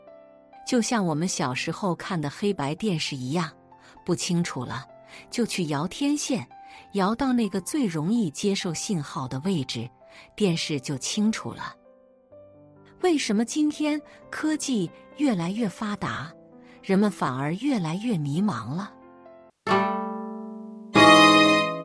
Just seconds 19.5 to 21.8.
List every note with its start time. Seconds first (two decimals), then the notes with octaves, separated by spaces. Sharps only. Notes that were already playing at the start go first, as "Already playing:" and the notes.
19.67 G3 A3 A4
20.95 G#2 E3 C#4 G#4 D#5 C6 D#6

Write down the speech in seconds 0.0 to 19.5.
就像我们小时候看的黑白电视一样，不清楚了就去摇天线，摇到那个最容易接受信号的位置，电视就清楚了。为什么今天科技越来越发达，人们反而越来越迷茫了？